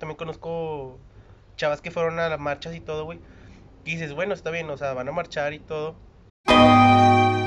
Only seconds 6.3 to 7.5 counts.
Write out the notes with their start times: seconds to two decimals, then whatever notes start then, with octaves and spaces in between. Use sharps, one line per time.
6.48 G#2 B3 D#4 F#4 G#4 B4 D#5 G5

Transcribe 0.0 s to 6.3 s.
también conozco chavas que fueron a las marchas y todo, güey. Y dices, bueno, está bien, o sea, van a marchar y todo.